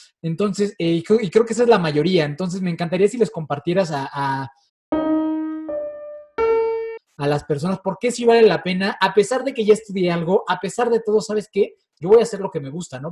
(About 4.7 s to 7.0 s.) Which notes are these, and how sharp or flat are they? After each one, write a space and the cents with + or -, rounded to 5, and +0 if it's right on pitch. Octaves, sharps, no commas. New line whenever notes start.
D#4 +15
D5 +15
A4 +45